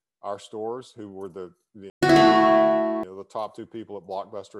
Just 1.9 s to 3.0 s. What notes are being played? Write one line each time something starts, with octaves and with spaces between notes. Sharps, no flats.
F#4
E4
A3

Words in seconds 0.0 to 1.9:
our stores, who were the you